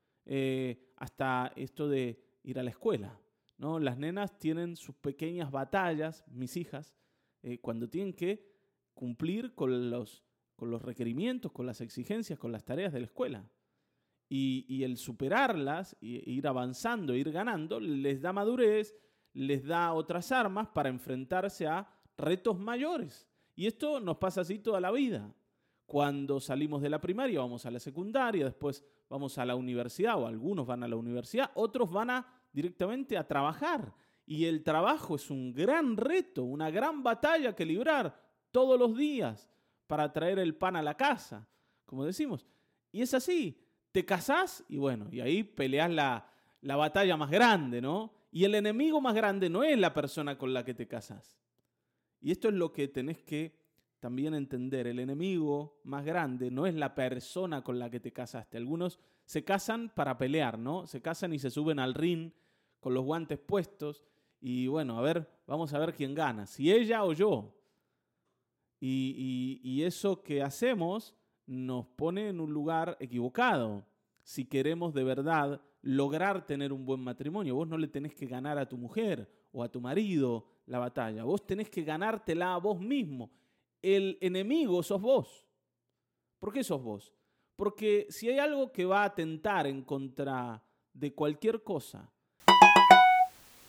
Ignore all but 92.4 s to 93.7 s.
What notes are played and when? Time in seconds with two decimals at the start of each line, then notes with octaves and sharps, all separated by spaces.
92.48 B5
92.62 G#5
92.76 B5
92.91 F#5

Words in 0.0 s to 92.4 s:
Eh, hasta esto de ir a la escuela. ¿no? Las nenas tienen sus pequeñas batallas, mis hijas, eh, cuando tienen que cumplir con los, con los requerimientos, con las exigencias, con las tareas de la escuela. Y, el superarlas, e ir avanzando, ir ganando, les da madurez, les da otras armas para enfrentarse a retos mayores. Y esto nos pasa así toda la vida. Cuando salimos de la primaria vamos a la secundaria, después vamos a la universidad o algunos van a la universidad, otros van a directamente a trabajar. Y el trabajo es un gran reto, una gran batalla que librar todos los días para traer el pan a la casa, como decimos. Y es así, te casás y bueno, y ahí peleas la, la batalla más grande, ¿no? Y el enemigo más grande no es la persona con la que te casás. Y esto es lo que tenés que también entender, el enemigo más grande no es la persona con la que te casaste. Algunos se casan para pelear, ¿no? Se casan y se suben al ring con los guantes puestos y bueno, a ver, vamos a ver quién gana, si ella o yo. Y, y eso que hacemos nos pone en un lugar equivocado. Si queremos de verdad lograr tener un buen matrimonio, vos no le tenés que ganar a tu mujer o a tu marido la batalla, vos tenés que ganártela a vos mismo el enemigo sos vos. ¿Por qué sos vos? Porque si hay algo que va a atentar en contra de cualquier cosa